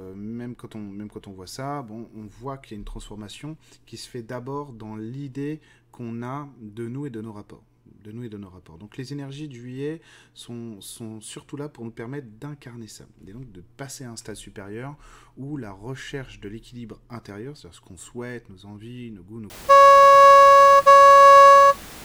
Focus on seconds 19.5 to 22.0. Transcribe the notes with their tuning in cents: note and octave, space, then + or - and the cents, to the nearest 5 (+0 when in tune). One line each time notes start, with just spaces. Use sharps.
C#5 +5
C#5 +10